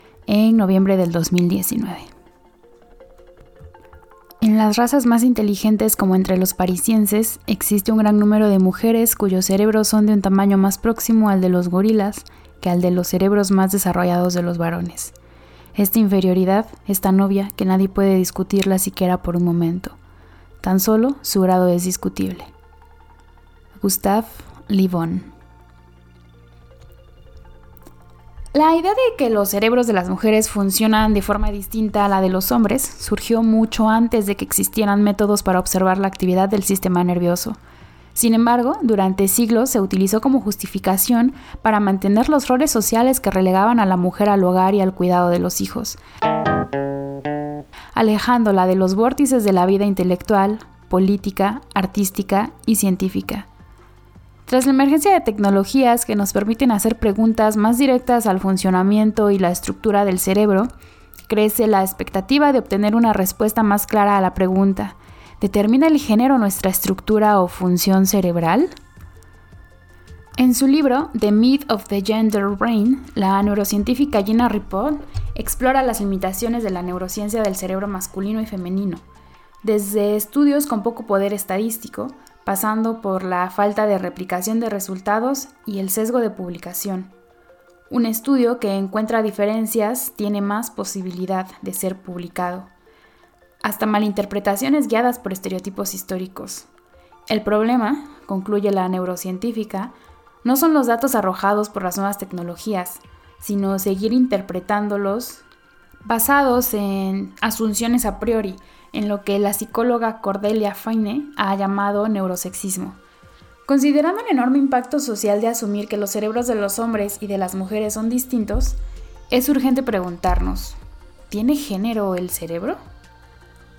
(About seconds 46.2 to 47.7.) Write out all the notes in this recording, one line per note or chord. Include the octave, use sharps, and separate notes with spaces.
D#3 A3 A4
G1 E2 D#5 G5
C#3
D3